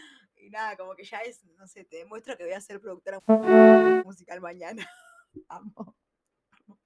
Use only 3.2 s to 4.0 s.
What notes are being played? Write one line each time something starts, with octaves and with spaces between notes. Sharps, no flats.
A3
A3 F#4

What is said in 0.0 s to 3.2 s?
Y nada, como que ya es, no sé, te demuestro que voy a ser productora